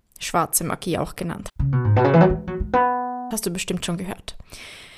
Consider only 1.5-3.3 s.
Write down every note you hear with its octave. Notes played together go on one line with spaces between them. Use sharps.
C#3
B2
G#2
B2
C#3
E3
F#3
G#3
F#3
G#3
B3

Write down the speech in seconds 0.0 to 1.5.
Schwarze Magie auch genannt.